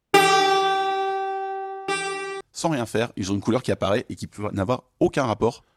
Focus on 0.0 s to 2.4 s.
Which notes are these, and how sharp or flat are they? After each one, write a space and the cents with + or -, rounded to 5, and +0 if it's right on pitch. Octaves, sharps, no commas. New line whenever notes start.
G4 -20
G4 -10